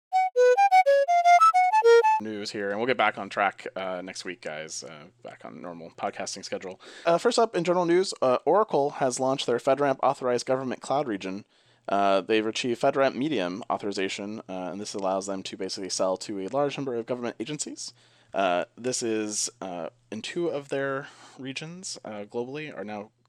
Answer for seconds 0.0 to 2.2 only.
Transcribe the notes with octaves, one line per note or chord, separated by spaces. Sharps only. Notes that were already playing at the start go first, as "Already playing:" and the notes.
F#5
B4
G5
F#5
C#5
F5
F5
E6
F#5
A5
A#4
A5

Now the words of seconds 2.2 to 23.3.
news here, and we'll get back on track uh, next week, guys. Uh, back on normal podcasting schedule. Uh, first up, in general news, uh, Oracle has launched their FedRAMP authorized government cloud region. Uh, they've achieved FedRAMP Medium authorization, uh, and this allows them to basically sell to a large number of government agencies. This is in two of their regions globally are now